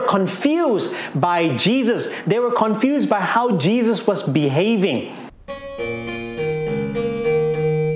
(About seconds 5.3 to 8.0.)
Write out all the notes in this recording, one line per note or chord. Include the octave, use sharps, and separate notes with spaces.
C#4
A#2
F4
D#3
C#2
A#3
D#3
D#3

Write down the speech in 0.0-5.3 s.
confused by Jesus. They were confused by how Jesus was behaving.